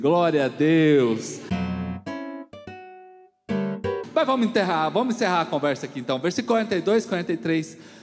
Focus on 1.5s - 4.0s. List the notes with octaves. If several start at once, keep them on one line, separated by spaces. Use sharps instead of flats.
F2 B2 F#3 A3 C4 F4
C4 C#4 E4
D5
F#4
D3 G3 A3 A#4 C#5
F#4 G4 A#4 B4 C#5